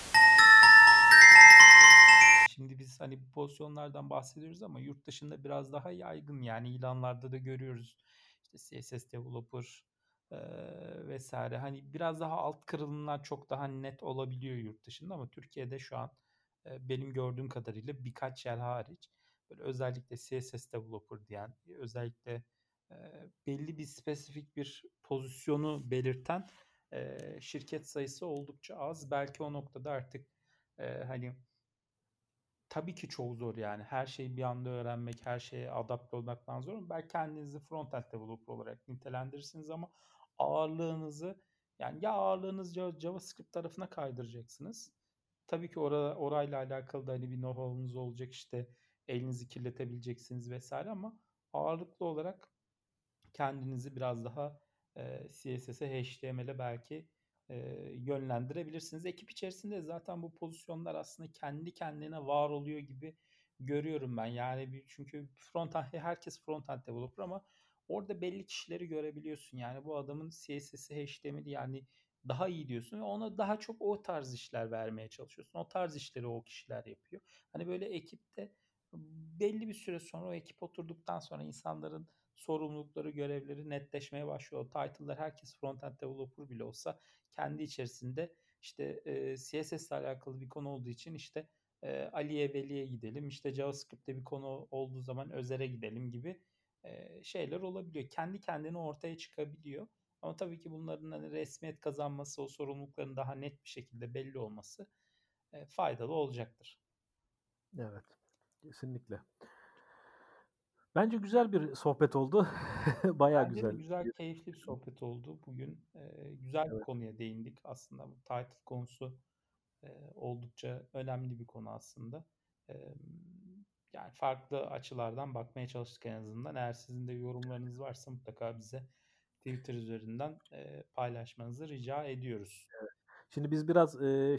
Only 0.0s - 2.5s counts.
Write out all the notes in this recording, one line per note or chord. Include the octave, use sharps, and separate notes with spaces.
A5 A#6
E6 A6
A#5 A6
A#5
G6 A#6
C7
A5 A#6
C7
A#6
C6 C7
A#6
C6 C7
A#6
A5 E7
D7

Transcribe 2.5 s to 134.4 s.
Şimdi biz hani bu pozisyonlardan bahsediyoruz ama yurt dışında biraz daha yaygın yani ilanlarda da görüyoruz. İşte CSS developer e, vesaire. Hani biraz daha alt kırılımlar çok daha net olabiliyor yurt dışında ama Türkiye'de şu an benim gördüğüm kadarıyla birkaç yer hariç böyle özellikle CSS developer diyen özellikle belli bir spesifik bir pozisyonu belirten şirket sayısı oldukça az. Belki o noktada artık hani tabii ki çok zor yani. Her şeyi bir anda öğrenmek, her şeye adapte olmaktan zor. Belki kendinizi front-end developer olarak nitelendirirsiniz ama ağırlığınızı yani ya ağırlığınızı JavaScript tarafına kaydıracaksınız Tabii ki ora, orayla alakalı da hani bir know-how'unuz olacak işte elinizi kirletebileceksiniz vesaire ama ağırlıklı olarak kendinizi biraz daha e, CSS'e, HTML'e belki e, yönlendirebilirsiniz. Ekip içerisinde zaten bu pozisyonlar aslında kendi kendine var oluyor gibi görüyorum ben. Yani bir, çünkü frontend herkes frontend developer ama orada belli kişileri görebiliyorsun. Yani bu adamın CSS'i, HTML'i yani daha iyi diyorsun ve ona daha çok o tarz işler vermeye çalışıyorsun. O tarz işleri o kişiler yapıyor. Hani böyle ekipte belli bir süre sonra o ekip oturduktan sonra insanların sorumlulukları, görevleri netleşmeye başlıyor. Title'lar herkes frontend developer bile olsa kendi içerisinde işte e, CSS ile alakalı bir konu olduğu için işte e, Ali'ye Veli'ye gidelim. İşte JavaScript'te bir konu olduğu zaman Özer'e gidelim gibi e, şeyler olabiliyor. Kendi kendine ortaya çıkabiliyor. Ama tabii ki bunların hani resmiyet kazanması, o sorumlulukların daha net bir şekilde belli olması e, faydalı olacaktır. Evet, kesinlikle. Bence güzel bir sohbet oldu. Bayağı Bence güzel. güzel, keyifli bir sohbet oldu. Bugün e, güzel evet. bir konuya değindik aslında. Bu title konusu e, oldukça önemli bir konu aslında. E, yani farklı açılardan bakmaya çalıştık en azından. Eğer sizin de yorumlarınız varsa mutlaka bize Twitter üzerinden e, paylaşmanızı rica ediyoruz. Evet. Şimdi biz biraz e,